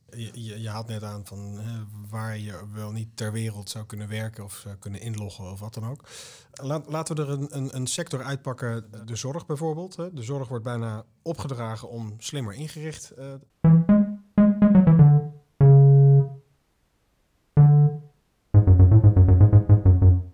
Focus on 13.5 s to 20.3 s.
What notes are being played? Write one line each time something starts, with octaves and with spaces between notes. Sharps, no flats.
E3
G#3
G#3
G#3
F#3
E3
D3
C#3
D3
G#2
F#2
F#2
A2
G#2
F#2
F#2
G#2
G#2
G#2
F#2
F#2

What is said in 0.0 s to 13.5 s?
Je, je, haalt net aan van waar je wel niet ter wereld zou kunnen werken of zou kunnen inloggen of wat dan ook. laten we er een, een, een, sector uitpakken, de zorg bijvoorbeeld. De zorg wordt bijna opgedragen om slimmer ingericht eh,